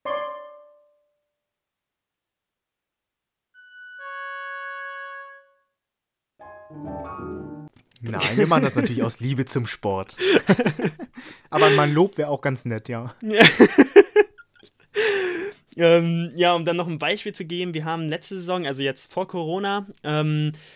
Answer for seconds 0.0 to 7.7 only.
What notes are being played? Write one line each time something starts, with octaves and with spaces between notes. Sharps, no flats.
C#5 D5 C6
F#6
C#5
D#5 G#5 C6
D#3 D4
D#1 C#3 D5 E5 G5 A5
C#6 D#6 F6
E2 A#2 F#3 G#3 D4
D#3 D4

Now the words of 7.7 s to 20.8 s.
Nein, wir machen das natürlich aus Liebe zum Sport. Aber mein Lob wäre auch ganz nett, ja. Ja. ähm, ja, um dann noch ein Beispiel zu geben, wir haben letzte Saison, also jetzt vor Corona, ähm,